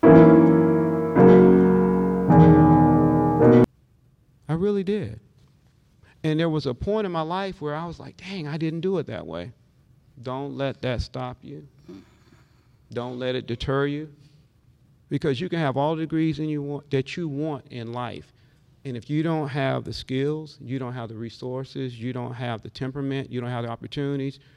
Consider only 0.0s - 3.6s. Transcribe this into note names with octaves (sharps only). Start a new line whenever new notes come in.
F#2 E3 A#3 C#4 E4
C#2 C#3 F#3 A#3
E1 E2 D#3
B2 A#3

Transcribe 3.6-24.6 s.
I really did. And there was a point in my life where I was like, dang, I didn't do it that way. Don't let that stop you. Don't let it deter you. Because you can have all the degrees in you want, that you want in life. And if you don't have the skills, you don't have the resources, you don't have the temperament, you don't have the opportunities,